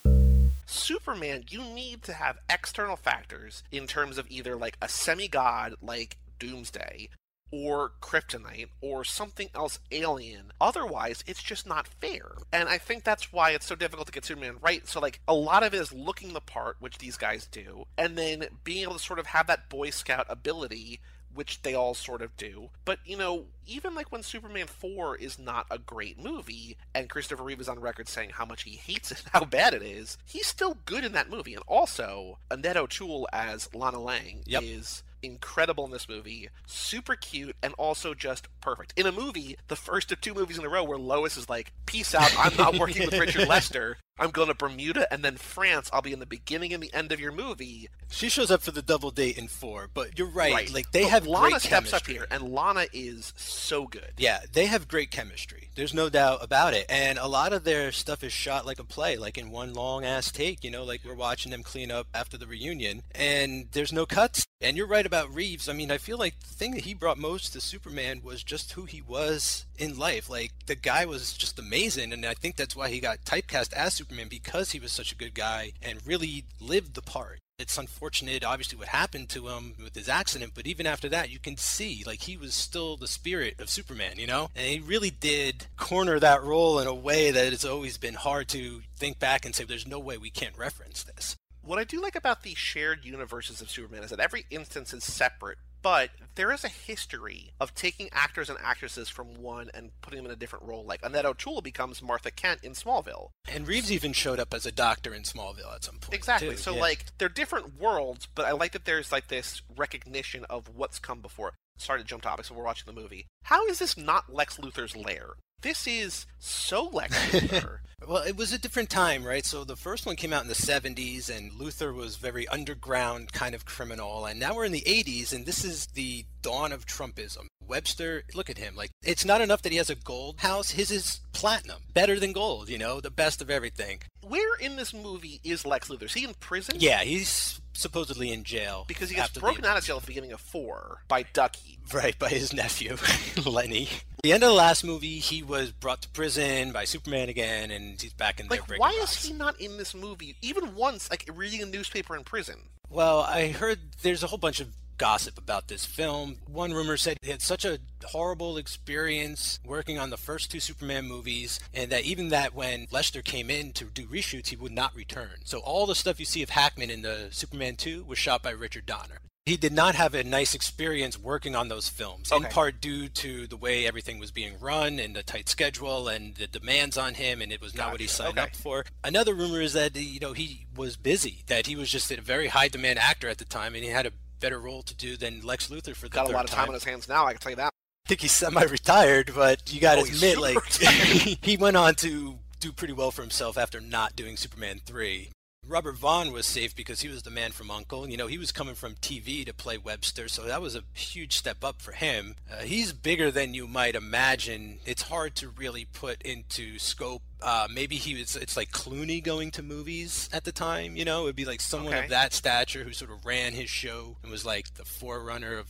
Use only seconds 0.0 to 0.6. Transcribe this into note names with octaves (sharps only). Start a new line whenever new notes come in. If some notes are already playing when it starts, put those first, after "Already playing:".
C2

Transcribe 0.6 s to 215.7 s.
Superman, you need to have external factors in terms of either like a semi-god like Doomsday or kryptonite or something else alien. Otherwise, it's just not fair. And I think that's why it's so difficult to get Superman right. So like a lot of it is looking the part, which these guys do, and then being able to sort of have that boy scout ability which they all sort of do. But, you know, even like when Superman 4 is not a great movie, and Christopher Reeve is on record saying how much he hates it, how bad it is, he's still good in that movie. And also, Annette O'Toole as Lana Lang Yep. is incredible in this movie, super cute, and also just perfect. In a movie, the first of two movies in a row where Lois is like, peace out, I'm not working with Richard Lester. I'm going to Bermuda and then France. I'll be in the beginning and the end of your movie. She shows up for the double date in four, but you're right. Like they But have Lana great steps chemistry. up here, and Lana is so good. Yeah, they have great chemistry. There's no doubt about it. And a lot of their stuff is shot like a play, like in one long ass take, you know, like we're watching them clean up after the reunion. And there's no cuts. And you're right about Reeves. I mean, I feel like the thing that he brought most to Superman was just who he was in life. Like the guy was just amazing. And I think that's why he got typecast as Superman because he was such a good guy and really lived the part. It's unfortunate, obviously, what happened to him with his accident, but even after that, you can see, like, he was still the spirit of Superman, you know? And he really did corner that role in a way that it's always been hard to think back and say, there's no way we can't reference this. What I do like about the shared universes of Superman is that every instance is separate, but there is a history of taking actors and actresses from one and putting them in a different role. Like Annette O'Toole becomes Martha Kent in Smallville. And Reeves even showed up as a doctor in Smallville at some point. Exactly. too, So yeah. like they're different worlds, but I like that there's like this recognition of what's come before. sorry to jump topics, so we're watching the movie. How is this not Lex Luthor's lair? This is so Lex Well, it was a different time, right? So the first one came out in the 70s, and Luthor was very underground kind of criminal. And now we're in the 80s, and this is the dawn of Trumpism. Webster, look at him. Like, it's not enough that he has a gold house. His is platinum. Better than gold, you know, the best of everything. Where in this movie is Lex Luthor? Is he in prison? Yeah, he's supposedly in jail. Because he gets broken out of jail at the beginning of four by Ducky. Right, by his nephew, Lenny. The end of the last movie, he was brought to prison by Superman again, and he's back in there Like, breaking why is he not in this movie even once, like reading a newspaper in prison? Well, I heard there's a whole bunch of gossip about this film. One rumor said he had such a horrible experience working on the first two Superman movies, and that even that when Lester came in to do reshoots, he would not return. So all the stuff you see of Hackman in the Superman 2 was shot by Richard Donner. He did not have a nice experience working on those films, in part due to the way everything was being run and the tight schedule and the demands on him, and it was not what he signed Okay. up for. Another rumor is that you know he was busy, that he was just a very high demand actor at the time, and he had a better role to do than Lex Luthor for the Got a lot of time on his hands now, I can tell you that. I think he's semi-retired, but you got to Oh, admit, like he went on to do pretty well for himself after not doing Superman three. Robert Vaughn was safe because he was the man from Uncle. You know, he was coming from TV to play Webster, so that was a huge step up for him. Uh, he's bigger than you might imagine. It's hard to really put into scope. Uh, maybe he was. It's like Clooney going to movies at the time. You know, it'd be like someone Okay. of that stature who sort of ran his show and was like the forerunner of